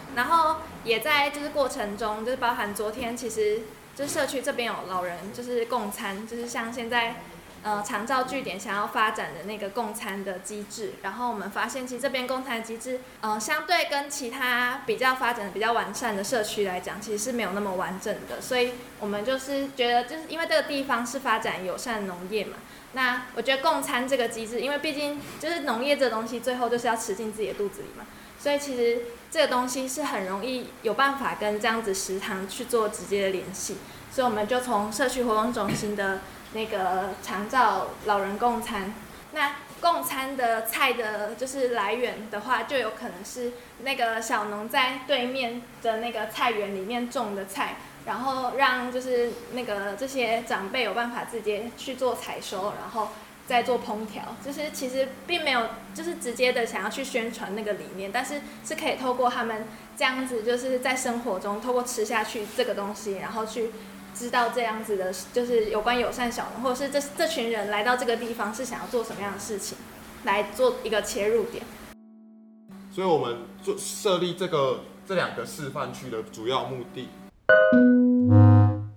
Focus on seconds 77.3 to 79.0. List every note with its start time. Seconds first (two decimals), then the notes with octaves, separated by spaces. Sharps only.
77.49 C5 D#5 F#6
77.72 B3
78.22 G#2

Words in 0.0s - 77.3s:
然后也在就是过程中，就是包含昨天其实就社区这边有老人就是共餐，就是像现在。呃，长照据点想要发展的那个共餐的机制，然后我们发现，其实这边共餐的机制，呃，相对跟其他比较发展的比较完善的社区来讲，其实是没有那么完整的。所以，我们就是觉得，就是因为这个地方是发展友善农业嘛，那我觉得共餐这个机制，因为毕竟就是农业这东西，最后就是要吃进自己的肚子里嘛，所以其实这个东西是很容易有办法跟这样子食堂去做直接的联系，所以我们就从社区活动中心的。那个长照老人共餐，那共餐的菜的，就是来源的话，就有可能是那个小农在对面的那个菜园里面种的菜，然后让就是那个这些长辈有办法直接去做采收，然后再做烹调，就是其实并没有就是直接的想要去宣传那个理念，但是是可以透过他们这样子，就是在生活中透过吃下去这个东西，然后去。知道这样子的，就是有关友善小农，或者是这这群人来到这个地方是想要做什么样的事情，来做一个切入点。所以，我们做设立这个这两个示范区的主要目的，